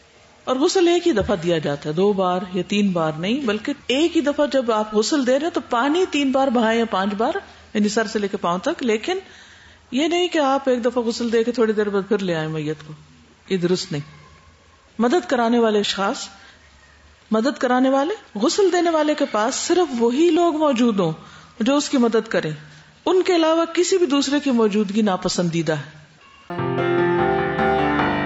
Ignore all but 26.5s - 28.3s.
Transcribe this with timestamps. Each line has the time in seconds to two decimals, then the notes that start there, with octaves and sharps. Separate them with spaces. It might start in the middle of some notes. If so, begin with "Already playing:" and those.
Already playing: F3 F4
26.58 C3
26.78 C4 F4
26.98 F3
27.18 D2 G4
27.38 D2
27.58 D2 G4
27.78 D3
27.99 G1